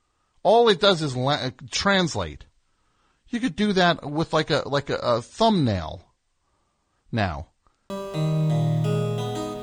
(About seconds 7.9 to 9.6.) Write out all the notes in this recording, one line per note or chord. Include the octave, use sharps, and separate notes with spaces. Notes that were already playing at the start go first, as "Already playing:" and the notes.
Already playing: G3 G4
D#3
A#2
G#3
B3
D#4